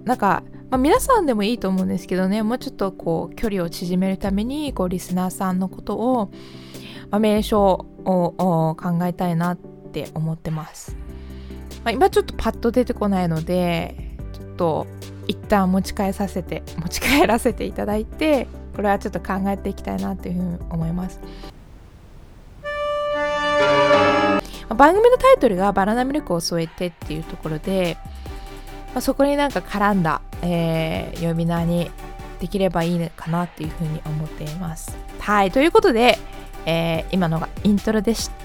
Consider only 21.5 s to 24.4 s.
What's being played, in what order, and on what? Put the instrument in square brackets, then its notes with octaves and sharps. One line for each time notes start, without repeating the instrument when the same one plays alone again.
[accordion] D5
[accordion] D4 [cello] D5
[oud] C#3 C#4
[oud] G2 C#4 D#4 [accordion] G#4 E6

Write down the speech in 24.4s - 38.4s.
ま番組のタイトルがバナナミルクを添えてっていうところで、まあ、そこになんか絡んだ、えー、呼び名にできればいいかなっていうふうに思っています。はい、ということで、えー、今のがイントロでし